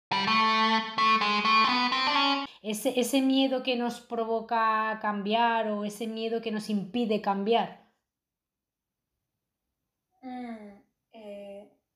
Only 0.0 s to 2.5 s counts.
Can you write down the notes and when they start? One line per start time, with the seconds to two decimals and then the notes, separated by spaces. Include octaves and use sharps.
0.13 G3
0.27 A3
0.98 A3
1.21 G#3
1.45 A3
1.64 C4
1.69 B3
1.92 C4
2.07 D4
2.15 C#4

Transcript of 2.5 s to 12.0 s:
Ese, ese miedo que nos provoca cambiar o ese miedo que nos impide cambiar. Mm, eh,